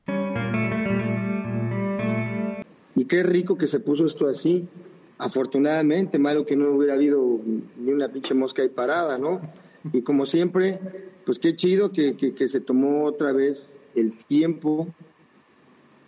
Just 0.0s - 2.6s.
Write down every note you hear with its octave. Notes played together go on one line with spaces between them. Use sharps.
G3 C#4
A#2 A#3
A3
G3
A3
A#2 G3
A3
G3
A#2
G3
A#2 A3
G3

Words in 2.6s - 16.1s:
Y qué rico que se puso esto así. Afortunadamente, malo que no hubiera habido ni una pinche mosca ahí parada, ¿no? Y como siempre, pues qué chido que, que, se tomó otra vez el tiempo.